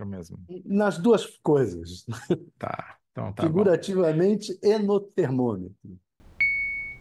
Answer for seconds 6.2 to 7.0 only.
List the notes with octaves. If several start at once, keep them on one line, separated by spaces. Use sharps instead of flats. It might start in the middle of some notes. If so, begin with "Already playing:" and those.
C#7